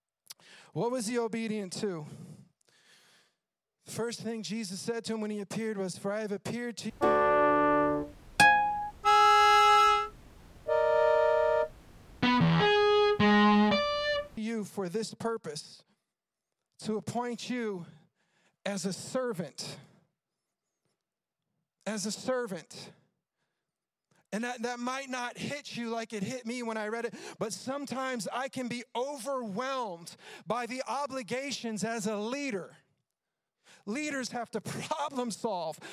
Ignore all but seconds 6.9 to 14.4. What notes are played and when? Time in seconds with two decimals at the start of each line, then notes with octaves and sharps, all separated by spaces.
7.02 D2 D3 D4 F#4
8.40 G#5
9.06 G#4 G#5 E6
10.68 A#4 D5 D#5
12.23 B3
12.41 E2
12.60 G#4
13.20 G#3
13.72 D5